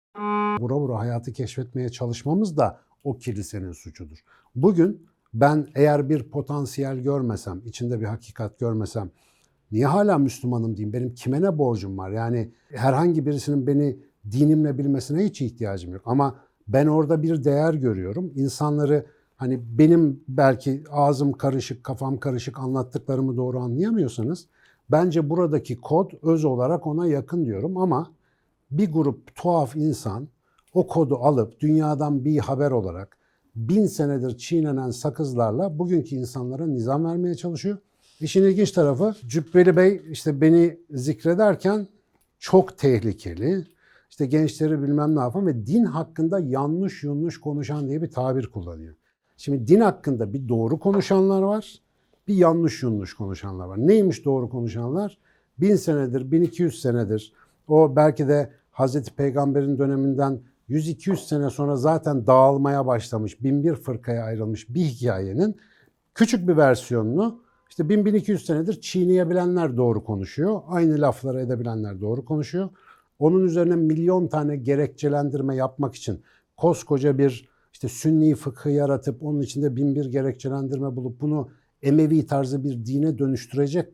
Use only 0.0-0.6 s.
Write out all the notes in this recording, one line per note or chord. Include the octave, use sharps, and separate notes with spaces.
G#3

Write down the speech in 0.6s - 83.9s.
vura vura hayatı keşfetmeye çalışmamız da o kilisenin suçudur. Bugün ben eğer bir potansiyel görmesem, içinde bir hakikat görmesem niye hala Müslümanım diyeyim? Benim kime ne borcum var? Yani herhangi birisinin beni dinimle bilmesine hiç ihtiyacım yok. Ama ben orada bir değer görüyorum. İnsanları hani benim belki ağzım karışık, kafam karışık anlattıklarımı doğru anlayamıyorsanız bence buradaki kod öz olarak ona yakın diyorum ama bir grup tuhaf insan o kodu alıp dünyadan bir haber olarak bin senedir çiğnenen sakızlarla bugünkü insanlara nizam vermeye çalışıyor. İşin ilginç tarafı Cübbeli Bey işte beni zikrederken çok tehlikeli, işte gençleri bilmem ne yapan ve din hakkında yanlış yanlış konuşan diye bir tabir kullanıyor. Şimdi din hakkında bir doğru konuşanlar var, bir yanlış yanlış konuşanlar var. Neymiş doğru konuşanlar? Bin senedir, 1200 senedir o belki de Hazreti Peygamber'in döneminden 100-200 sene sonra zaten dağılmaya başlamış, bin bir fırkaya ayrılmış bir hikayenin küçük bir versiyonunu işte 1000-1200 senedir çiğneyebilenler doğru konuşuyor. Aynı lafları edebilenler doğru konuşuyor. Onun üzerine milyon tane gerekçelendirme yapmak için koskoca bir işte sünni fıkhı yaratıp onun içinde bin bir gerekçelendirme bulup bunu Emevi tarzı bir dine dönüştürecek